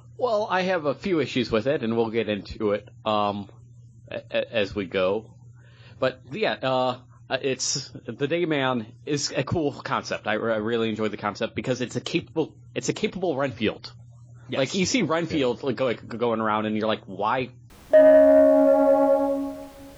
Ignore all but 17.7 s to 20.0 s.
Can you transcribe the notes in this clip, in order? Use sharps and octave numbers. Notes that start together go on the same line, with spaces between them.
C#4 D#5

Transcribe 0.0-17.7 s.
Well, I have a few issues with it, and we'll get into it um, a- a- as we go. But yeah, uh, it's the Dayman is a cool concept. I, I really enjoy the concept because it's a capable it's a capable Renfield. Like you see Renfield like, go, going around, and you're like, why